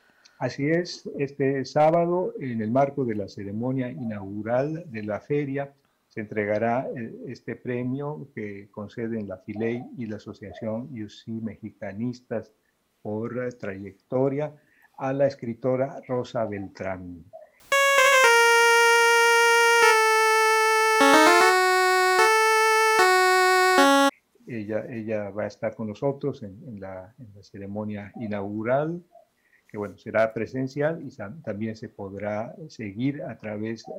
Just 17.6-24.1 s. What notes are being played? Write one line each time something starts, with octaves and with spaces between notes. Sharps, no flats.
C#5
C5
C#5
C5
A#4
A4
C#4
D#4
F4
F#4
A4
F#4
C#4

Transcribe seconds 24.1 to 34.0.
Ella, ella va a estar con nosotros en la, en la ceremonia inaugural que bueno, será presencial y también se podrá seguir a través